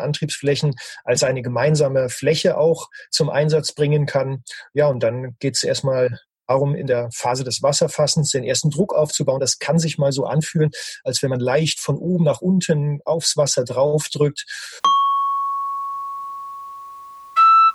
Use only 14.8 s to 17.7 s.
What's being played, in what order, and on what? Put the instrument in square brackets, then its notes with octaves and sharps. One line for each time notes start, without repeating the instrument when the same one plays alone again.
[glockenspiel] C#6
[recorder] E6